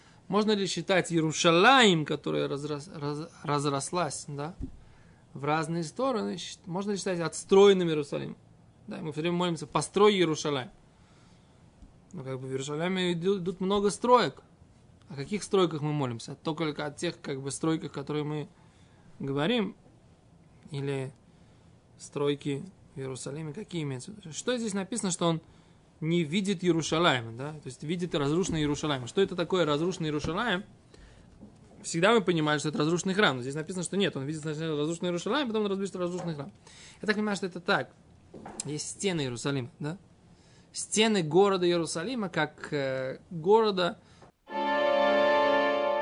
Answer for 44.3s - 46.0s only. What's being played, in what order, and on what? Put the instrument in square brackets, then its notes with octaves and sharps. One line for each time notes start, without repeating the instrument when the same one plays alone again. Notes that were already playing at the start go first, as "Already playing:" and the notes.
[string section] G#3 C#4 F4 A4 D5